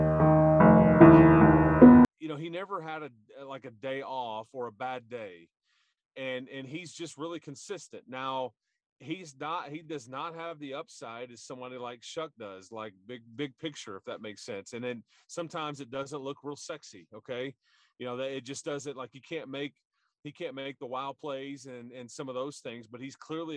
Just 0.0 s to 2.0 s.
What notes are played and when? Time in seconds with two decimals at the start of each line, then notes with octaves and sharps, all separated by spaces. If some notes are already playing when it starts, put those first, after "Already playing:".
Already playing: D#2 D#3
0.20 D#3
0.60 F1
1.00 D#2 E4
1.41 D#2
1.82 B3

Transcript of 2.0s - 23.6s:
you know, he never had a like a day off or a bad day. And and he's just really consistent. Now, he's not he does not have the upside as somebody like Shough does, like big big picture, if that makes sense. And then sometimes it doesn't look real sexy. Okay. You know, that it just doesn't like he can't make he can't make the wild plays and and some of those things, but he's clearly